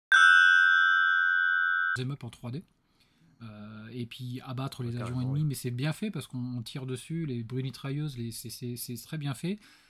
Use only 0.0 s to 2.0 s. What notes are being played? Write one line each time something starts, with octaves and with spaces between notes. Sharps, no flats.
E6 F#6 G6